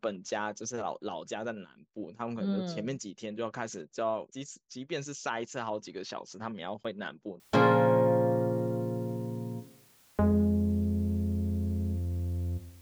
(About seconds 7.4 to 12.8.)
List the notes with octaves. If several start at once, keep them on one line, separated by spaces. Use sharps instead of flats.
A#2 C#3 F3 A#3
F2 G#3